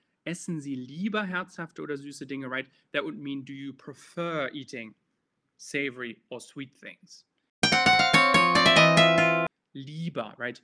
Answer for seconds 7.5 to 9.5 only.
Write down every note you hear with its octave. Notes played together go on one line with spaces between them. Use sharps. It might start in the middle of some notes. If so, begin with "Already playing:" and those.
G5
C4 F#5
F#5
C4
F5
C4 C#5
F3 C#5
C4 D5
E5
E3 D#5
F4 E5
F4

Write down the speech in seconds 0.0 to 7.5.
essen Sie lieber herzhafte oder süße Dinge, right? That would mean, do you prefer eating savory or sweet things?